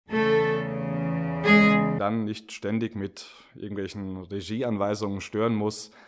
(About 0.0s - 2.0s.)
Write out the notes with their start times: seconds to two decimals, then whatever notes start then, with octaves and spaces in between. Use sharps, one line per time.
0.10 E2 C#3 E3 A3 A4
1.44 G#3 G#4